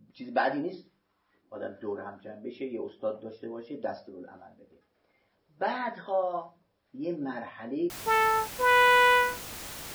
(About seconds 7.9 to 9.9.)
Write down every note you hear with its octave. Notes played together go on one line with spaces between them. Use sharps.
A4
B4